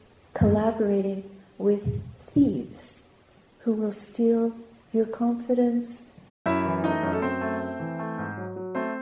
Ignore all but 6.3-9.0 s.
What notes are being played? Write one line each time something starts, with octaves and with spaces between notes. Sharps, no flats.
F#2 E4 E5
E3
A3 D#4 D#5
F#2
A4
F#2 C4 C5
A3
A3
E3
A3
G#2
F#3
F#3
A3 C4 C5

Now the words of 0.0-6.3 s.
collaborating with thieves who will steal your confidence,